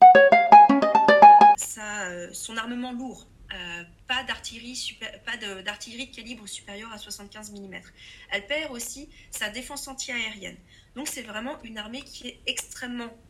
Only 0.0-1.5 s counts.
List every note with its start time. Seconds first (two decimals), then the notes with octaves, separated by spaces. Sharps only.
0.02 F#5
0.15 C#5
0.32 F5
0.52 G#5
0.69 C#4
0.82 D#5
0.95 A5
1.08 D5
1.22 G#5
1.41 G#5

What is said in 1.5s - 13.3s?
Euh, son armement lourd, euh, pas d'artillerie pas d'artillerie de, calibre supérieur à 75 mm. Elle perd aussi sa défense anti-aérienne. Donc c'est vraiment une armée qui est extrêmement